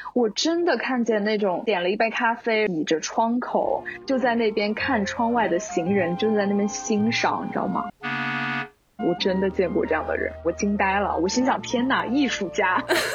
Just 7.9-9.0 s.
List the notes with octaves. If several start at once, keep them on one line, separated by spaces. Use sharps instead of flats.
C#3 A#3 B3 D4